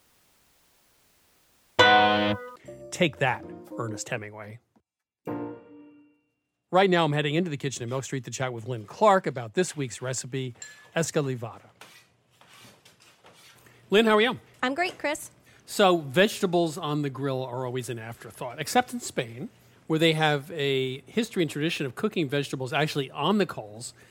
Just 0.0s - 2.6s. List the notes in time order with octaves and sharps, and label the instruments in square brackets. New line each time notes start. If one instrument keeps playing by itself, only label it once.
[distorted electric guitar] G#2 [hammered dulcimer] B3 [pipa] B4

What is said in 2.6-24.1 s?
Take that, Ernest Hemingway. Right now, I'm heading into the kitchen at Milk Street to chat with Lynn Clark about this week's recipe, escalivada. Lynn, how are you? I'm great, Chris. So, vegetables on the grill are always an afterthought, except in Spain, where they have a history and tradition of cooking vegetables actually on the coals